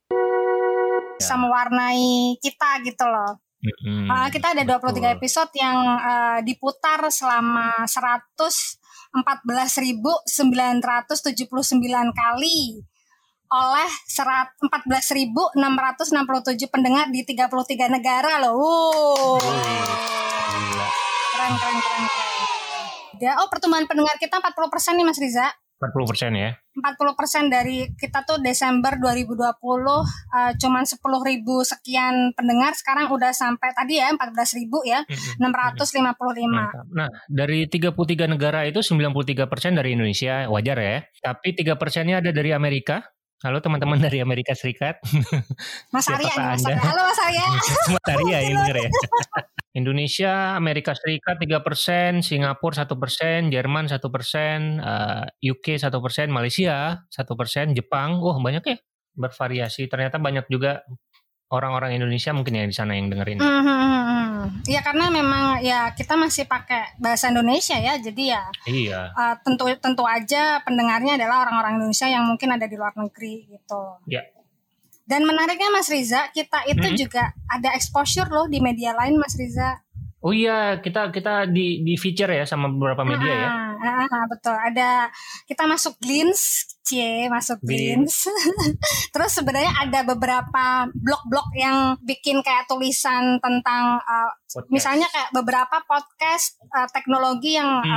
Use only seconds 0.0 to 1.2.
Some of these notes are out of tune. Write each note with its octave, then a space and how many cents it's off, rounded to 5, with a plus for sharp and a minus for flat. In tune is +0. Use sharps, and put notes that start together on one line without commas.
F#4 +0 B4 -35